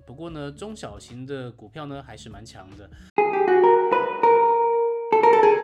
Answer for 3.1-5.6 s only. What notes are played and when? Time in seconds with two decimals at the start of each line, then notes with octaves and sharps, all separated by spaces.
3.18 G#4
3.33 G4
3.48 F#4
3.64 A#4
3.92 B4
4.23 A#4
5.12 A4
5.23 A#4
5.33 A4
5.43 G#4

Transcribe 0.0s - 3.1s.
不过呢，中小型的股票呢还是蛮强的。